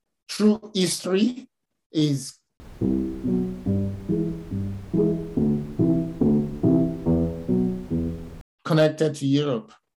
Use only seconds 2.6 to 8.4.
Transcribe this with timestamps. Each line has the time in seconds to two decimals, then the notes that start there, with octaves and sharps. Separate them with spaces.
2.81 C2
3.23 B2 F#3
3.66 G2
4.09 E3 G#3
4.51 G2
4.93 E3 G#3
5.36 D2
5.78 C3 E3
6.21 D2
6.63 C3 E3
7.06 E2
7.48 B2 F#3
7.90 E2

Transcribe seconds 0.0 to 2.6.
through history, is